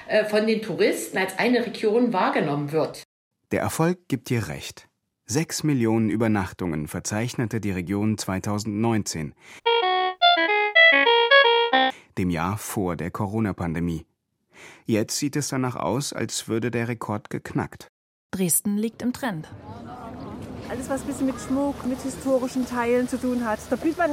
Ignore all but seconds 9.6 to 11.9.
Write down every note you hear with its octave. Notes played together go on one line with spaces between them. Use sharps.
A#4
F#4
F5
E4
G#4
E5
C#4
A#4
C#5
A#4
C4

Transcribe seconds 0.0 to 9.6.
von den Touristen als eine Region wahrgenommen wird. Der Erfolg gibt dir recht. Sechs Millionen Übernachtungen verzeichnete die Region 2019,